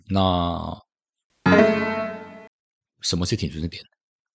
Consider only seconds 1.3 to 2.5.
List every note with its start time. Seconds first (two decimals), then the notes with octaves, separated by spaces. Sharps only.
1.46 F#2
1.52 G#3
1.58 A3